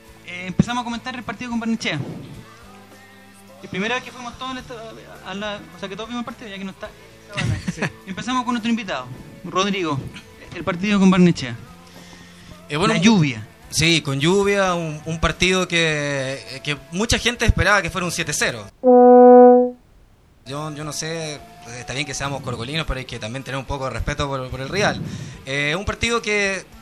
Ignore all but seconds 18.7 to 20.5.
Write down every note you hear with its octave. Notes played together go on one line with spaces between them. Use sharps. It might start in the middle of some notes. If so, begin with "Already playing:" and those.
B3